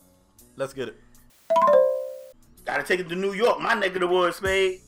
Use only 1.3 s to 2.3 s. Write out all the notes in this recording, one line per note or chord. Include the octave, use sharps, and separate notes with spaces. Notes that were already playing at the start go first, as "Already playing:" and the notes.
E5
B5
C6
D5
C5